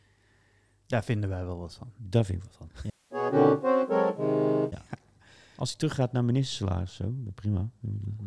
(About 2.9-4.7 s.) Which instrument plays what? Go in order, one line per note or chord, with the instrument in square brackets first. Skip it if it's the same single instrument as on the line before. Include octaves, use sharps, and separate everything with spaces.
[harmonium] B2 B3 G#4 C#5
B2 D3 D#3 C#4 F#4 G4
C4 C#4 F#4 C5
F#3 G#3 C4 A4 A#4 C#5
C3 D#3 G#3